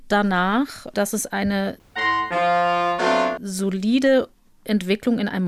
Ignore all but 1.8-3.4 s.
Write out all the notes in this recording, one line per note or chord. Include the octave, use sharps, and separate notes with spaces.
A2 F#5 A#5 C6
F3 F4
F#3 A3 B3 C4 D4 F4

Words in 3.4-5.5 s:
solide Entwicklung in einem